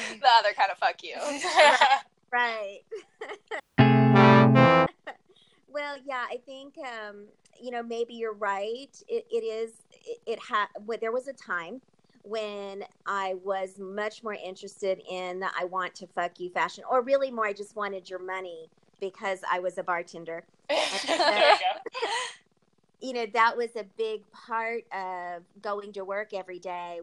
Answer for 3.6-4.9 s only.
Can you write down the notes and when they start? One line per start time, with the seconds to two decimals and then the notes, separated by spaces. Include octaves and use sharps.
3.79 C3 A3 G#4
4.14 A2 G3
4.55 F2 E3 C4